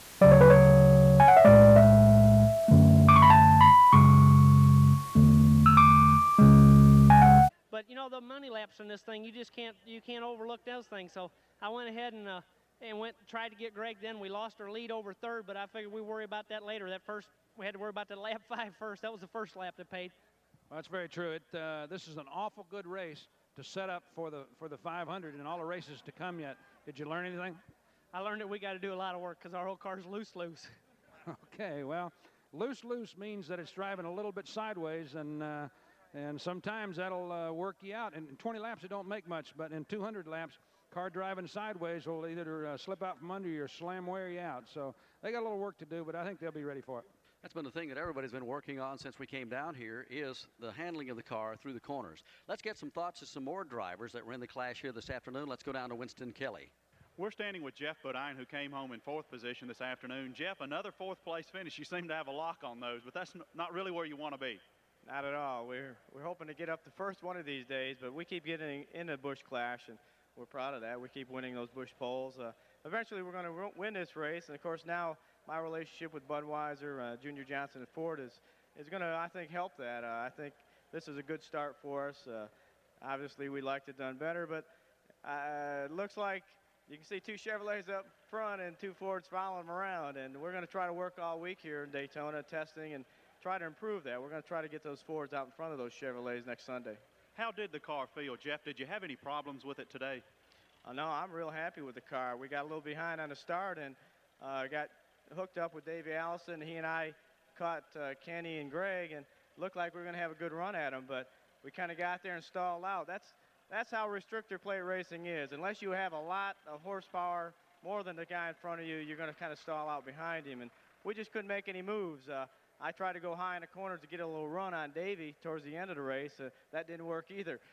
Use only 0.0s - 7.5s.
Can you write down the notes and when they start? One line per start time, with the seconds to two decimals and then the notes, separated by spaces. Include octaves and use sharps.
0.21 D2 C#3 F#3 D5
0.32 C#5
0.41 B4
0.50 C#5
1.20 G#5
1.28 F#5
1.37 E5
1.45 B1 A2 G#3 D5
1.76 E5
2.68 F#2 D3 A3
3.09 D6
3.16 C#6
3.22 B5
3.30 A5
3.61 B5
3.93 F#2 C#3 G#3 C#6
5.16 E2 D3 A3
5.66 E6
5.77 D6
6.39 C#2 C#3 G#3
7.10 G#5
7.22 F#5